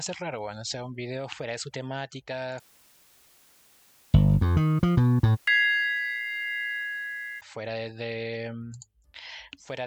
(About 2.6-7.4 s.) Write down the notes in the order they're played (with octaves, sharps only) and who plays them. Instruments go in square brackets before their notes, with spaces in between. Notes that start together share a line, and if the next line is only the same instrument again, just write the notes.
[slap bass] G1
F2
D#3
F3
B2
A2
[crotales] G#6 B6 C7 F7